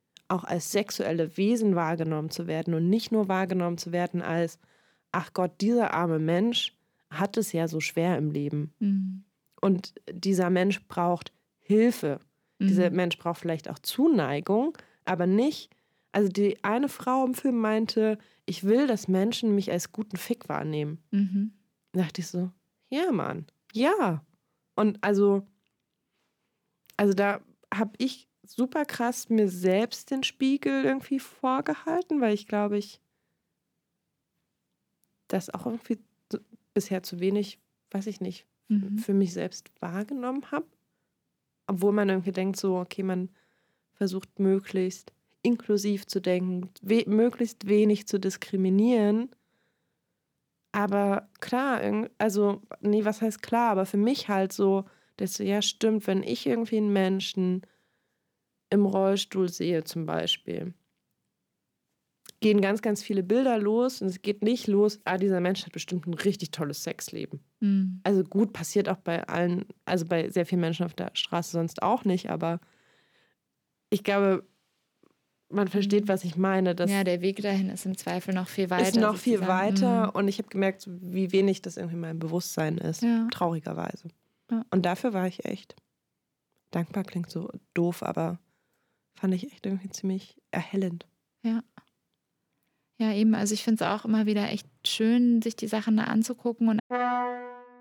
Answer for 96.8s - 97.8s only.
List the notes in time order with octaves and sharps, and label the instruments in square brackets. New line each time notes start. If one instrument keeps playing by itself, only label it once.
[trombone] B3